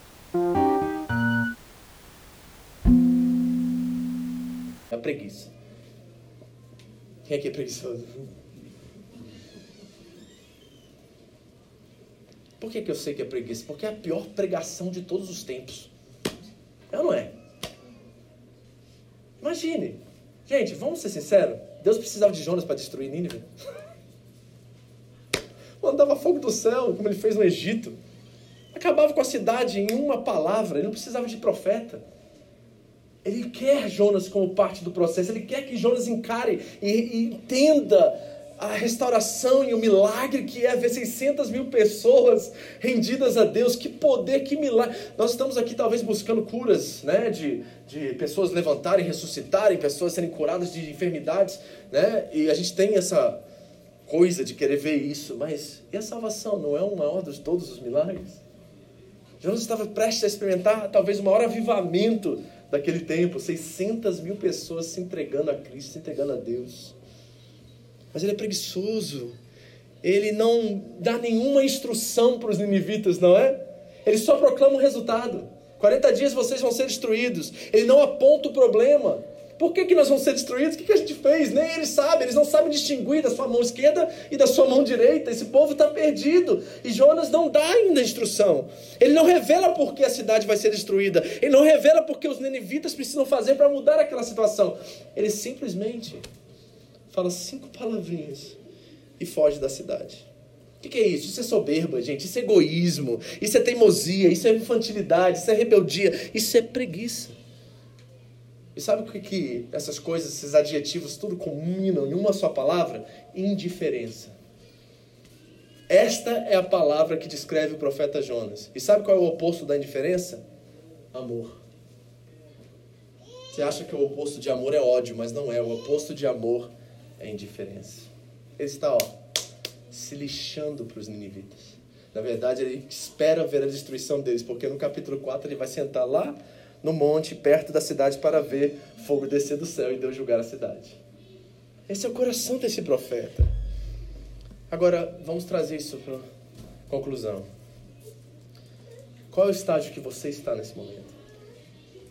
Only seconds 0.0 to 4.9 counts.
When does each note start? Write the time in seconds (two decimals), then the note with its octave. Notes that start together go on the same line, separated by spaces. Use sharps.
0.34 F3
0.55 C#4 D#4 F#4 G4
0.81 D#4
1.09 A#2 F#6
2.85 F3 B3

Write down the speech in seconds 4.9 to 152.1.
a preguiça. Quem aqui é preguiçoso? Por que, que eu sei que é preguiça? Porque é a pior pregação de todos os tempos. É ou não é? Imagine. Gente, vamos ser sinceros. Deus precisava de Jonas para destruir Nínive. Mandava fogo do céu, como ele fez no Egito. Acabava com a cidade em uma palavra. Ele não precisava de profeta. Ele quer Jonas como parte do processo. Ele quer que Jonas encare e, e entenda a restauração e o milagre que é ver 600 mil pessoas rendidas a Deus. Que poder, que milagre. Nós estamos aqui talvez buscando curas, né? De, de pessoas levantarem, ressuscitarem, pessoas serem curadas de enfermidades, né? E a gente tem essa coisa de querer ver isso, mas e a salvação não é o maior de todos os milagres? Jesus estava prestes a experimentar talvez o maior avivamento daquele tempo, 600 mil pessoas se entregando a Cristo, se entregando a Deus mas ele é preguiçoso. Ele não dá nenhuma instrução para os ninivitas, não é? Ele só proclama o resultado. 40 dias vocês vão ser destruídos. Ele não aponta o problema. Por que, que nós vamos ser destruídos? O que, que a gente fez? Nem eles sabem, eles não sabem distinguir da sua mão esquerda e da sua mão direita. Esse povo está perdido. E Jonas não dá ainda instrução. Ele não revela por que a cidade vai ser destruída. Ele não revela por que os ninivitas precisam fazer para mudar aquela situação. Ele simplesmente fala cinco palavrinhas e foge da cidade. O que, que, é isso? Isso é soberba, gente. Isso é egoísmo. Isso é teimosia. Isso é infantilidade. Isso é rebeldia. Isso é preguiça. E sabe o que, que essas coisas, esses adjetivos, tudo combinam em uma só palavra? Indiferença. Esta é a palavra que descreve o profeta Jonas. E sabe qual é o oposto da indiferença? Amor. Você acha que o oposto de amor é ódio, mas não é. O oposto de amor é indiferença. Ele está, ó, se lixando para os ninivitas. Na verdade, ele espera ver a destruição deles, porque no capítulo 4 ele vai sentar lá no monte, perto da cidade, para ver fogo descer do céu e Deus julgar a cidade. Esse é o coração desse profeta. Agora, vamos trazer isso para conclusão. Qual é o estágio que você está nesse momento?